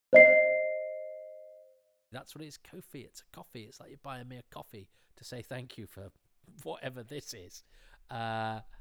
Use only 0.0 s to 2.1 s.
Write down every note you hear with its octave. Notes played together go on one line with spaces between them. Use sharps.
C5 D#5 C7